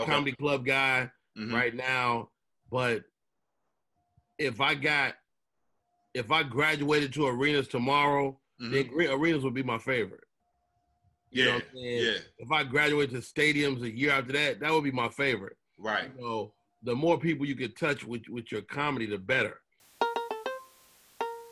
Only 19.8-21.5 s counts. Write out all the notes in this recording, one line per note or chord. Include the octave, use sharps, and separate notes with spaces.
A#4
A#4
A4
C5
A#4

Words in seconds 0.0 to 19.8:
comedy club guy Mhm. right now, but if I got if I graduated to arenas tomorrow, Mhm. then arenas would be my favorite. You know Yeah. what I'm saying? Yeah. If I graduate to stadiums a year after that, that would be my favorite. Right. You know, the more people you can touch with with your comedy, the better.